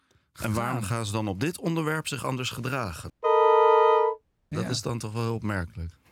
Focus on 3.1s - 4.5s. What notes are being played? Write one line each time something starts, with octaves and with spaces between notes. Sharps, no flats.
A4 A#4 D#5 B5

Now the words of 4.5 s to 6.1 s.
Dat Ja. is dan toch wel heel opmerkelijk.